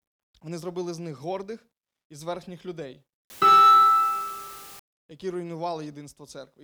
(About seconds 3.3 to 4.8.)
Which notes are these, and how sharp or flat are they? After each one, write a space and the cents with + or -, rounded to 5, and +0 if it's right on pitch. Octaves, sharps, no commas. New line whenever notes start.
G4 +30 E6 +0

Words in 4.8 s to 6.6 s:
які руйнували єдинство церкви.